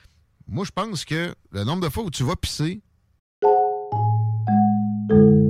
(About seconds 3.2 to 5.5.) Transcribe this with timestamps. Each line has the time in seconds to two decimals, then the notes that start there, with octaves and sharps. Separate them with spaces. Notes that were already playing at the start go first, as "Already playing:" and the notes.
3.42 G#4 C5 F#5 A5
3.92 A2 G#5
4.47 G#3 F#5
5.10 F#2 D3 G#3 A4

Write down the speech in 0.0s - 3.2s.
moi, je pense que le nombre de fois où tu vas pisser